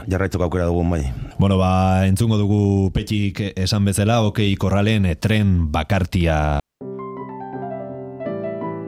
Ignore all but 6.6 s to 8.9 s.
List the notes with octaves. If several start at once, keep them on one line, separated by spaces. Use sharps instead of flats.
C3 G3
C6
C3 G3 B5
A5
G5
C3 G3 G5
F5
E5
D5
C3 G3
E5
A2 E3 G3 D5
E5
A2 E3 G3 B5